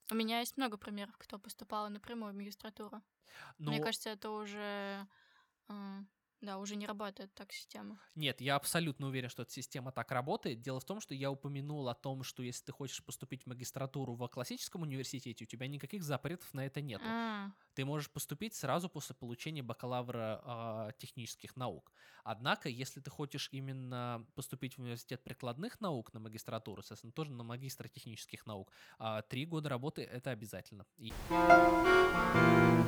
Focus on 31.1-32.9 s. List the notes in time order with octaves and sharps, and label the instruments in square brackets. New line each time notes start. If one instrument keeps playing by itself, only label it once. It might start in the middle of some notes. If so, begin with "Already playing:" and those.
[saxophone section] F3 [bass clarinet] E4
[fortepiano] F5
[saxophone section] C#3 A#3 [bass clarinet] F#4
[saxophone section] D3 F#3 A#3 [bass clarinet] F3
[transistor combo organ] A#2 E3 [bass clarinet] A3 [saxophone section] A#3 F4 G4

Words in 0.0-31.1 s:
У меня есть много примеров, кто поступал напрямую в магистратуру. Но... Мне кажется, это уже э, да, уже не работает так система. Нет, я абсолютно уверен, что эта система так работает. Дело в том, что я упомянул о том, что если ты хочешь поступить в магистратуру в классическом университете, у тебя никаких запретов на это нет. А. Ты можешь поступить сразу после получения бакалавра э, технических наук. Однако, если ты хочешь именно поступить в университет прикладных наук на магистратуру, соответственно, тоже на магистра технических наук, э, три года работы это обязательно. И